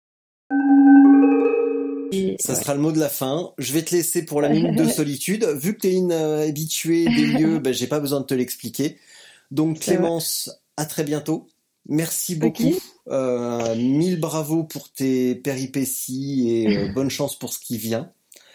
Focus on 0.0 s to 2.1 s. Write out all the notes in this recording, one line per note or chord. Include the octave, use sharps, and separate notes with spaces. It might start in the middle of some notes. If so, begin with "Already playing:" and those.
C#4
D4
C#4
D4
C#4
D4
G4
A4
A#4
A4
G#4
A#4
A4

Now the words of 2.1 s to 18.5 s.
ça sera le mot de la fin. Je vais te laisser pour la minute de solitude. Vu que tu es une euh, habituée des lieux, ben, j'ai pas besoin de te l'expliquer. Donc Clémence, à très bientôt. Merci beaucoup. Euh, mille bravo pour tes péripéties et euh, bonne chance pour ce qui vient.